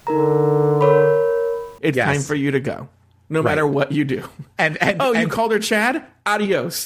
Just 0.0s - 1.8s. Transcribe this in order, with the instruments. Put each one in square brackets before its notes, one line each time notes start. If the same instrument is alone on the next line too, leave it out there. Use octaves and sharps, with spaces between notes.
[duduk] D3 [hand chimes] D#4 A#4 A#5
[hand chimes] A#4 C#5 B5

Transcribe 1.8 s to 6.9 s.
It's yes. time for you to go, no right. matter what you do. And, and oh, and, you called her Chad? Adios.